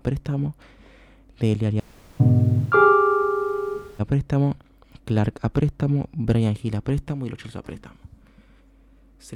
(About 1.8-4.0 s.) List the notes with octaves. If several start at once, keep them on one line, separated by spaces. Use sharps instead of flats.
G#2 B2 D3
G4 G#4 D6 F6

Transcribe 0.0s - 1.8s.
préstamo. Dele